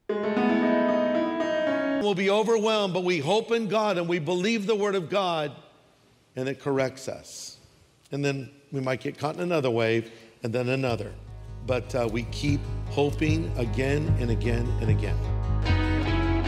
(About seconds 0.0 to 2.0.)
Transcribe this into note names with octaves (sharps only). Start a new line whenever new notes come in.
G#3
A3
B3
E4
D#4
D#4
E4
D#4
C#4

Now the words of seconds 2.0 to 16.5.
we'll be overwhelmed. But we hope in God and we believe the Word of God and it corrects us. And then we might get caught in another wave and then another. But uh, we keep hoping again and again and again.